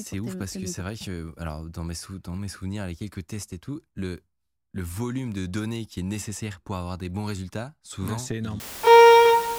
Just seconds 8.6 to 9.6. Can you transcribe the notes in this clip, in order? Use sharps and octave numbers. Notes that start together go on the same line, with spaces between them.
A#4